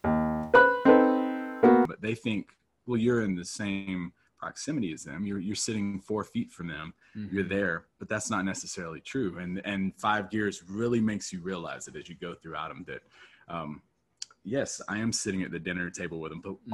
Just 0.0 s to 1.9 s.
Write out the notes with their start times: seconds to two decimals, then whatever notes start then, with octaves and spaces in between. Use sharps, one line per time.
0.04 D#2
0.54 B4 C5 B5 F#6
0.85 C4 D#4 A4 B4
1.63 A#3 B3 F#4